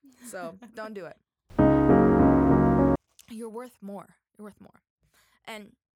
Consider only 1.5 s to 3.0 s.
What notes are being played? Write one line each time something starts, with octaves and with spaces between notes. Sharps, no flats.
C#2 D#4
C#3 F#3 A#3
C#2
C#3 F#3 A#3
C#4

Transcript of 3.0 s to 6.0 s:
You're worth more. You're worth more. And